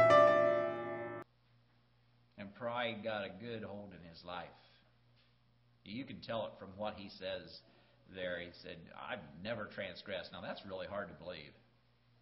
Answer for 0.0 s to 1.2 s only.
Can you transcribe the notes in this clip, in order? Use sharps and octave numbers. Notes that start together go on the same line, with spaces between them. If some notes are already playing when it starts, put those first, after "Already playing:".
Already playing: A#2 E5
D5
D5